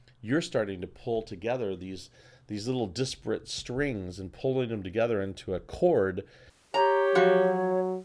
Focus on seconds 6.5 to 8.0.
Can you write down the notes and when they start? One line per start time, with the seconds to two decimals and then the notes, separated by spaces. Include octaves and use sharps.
6.74 G4 C#5 A#5
7.15 F3 F#3 F#4